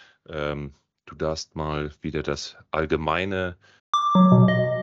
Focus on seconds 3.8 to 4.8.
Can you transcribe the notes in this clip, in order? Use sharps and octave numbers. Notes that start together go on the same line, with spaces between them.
D6
F#3
B2
D#5